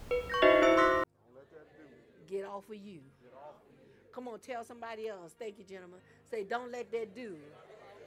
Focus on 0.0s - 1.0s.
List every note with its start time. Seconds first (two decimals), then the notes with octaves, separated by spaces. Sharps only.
0.11 B4
0.30 C#6 G6 A#6
0.42 D#4 E4 F#4 C5 D#5 E5
0.62 E4 C5 E5 E6
0.77 C6 D6 E6 F#6 A#6 B6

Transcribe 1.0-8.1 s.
let that dew. get off of you. Come on, tell somebody else. Thank you, gentlemen. Say, Don't let that dew,